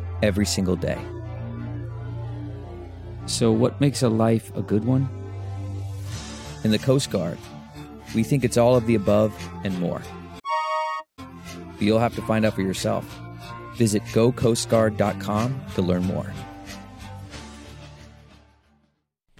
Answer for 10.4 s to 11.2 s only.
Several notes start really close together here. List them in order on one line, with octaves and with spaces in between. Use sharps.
C#6 A#5 D#5